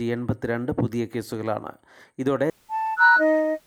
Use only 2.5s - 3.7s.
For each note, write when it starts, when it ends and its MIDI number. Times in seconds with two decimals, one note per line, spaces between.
2.69 2.94 81
2.98 3.17 82
2.98 3.17 83
2.98 3.17 88
2.98 3.17 90
3.17 3.53 63
3.17 3.53 75